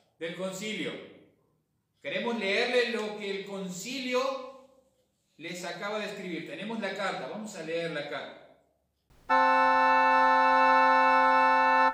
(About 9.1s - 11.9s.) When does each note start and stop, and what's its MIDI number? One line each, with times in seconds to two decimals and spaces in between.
9.30 11.88 60
9.30 11.88 78
9.30 11.88 81
9.30 11.88 88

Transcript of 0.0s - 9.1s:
del concilio. Queremos leerle lo que el concilio les acaba de escribir. Tenemos la carta, vamos a leer la carta.